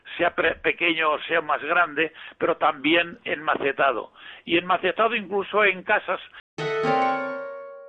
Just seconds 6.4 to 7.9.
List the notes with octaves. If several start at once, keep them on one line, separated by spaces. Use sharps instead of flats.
A4 D#5 E5 F#5
C4 A#4 C#5 D5
C#6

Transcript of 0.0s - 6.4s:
sea pequeño o sea más grande, pero también en macetado. Y en macetado incluso en casas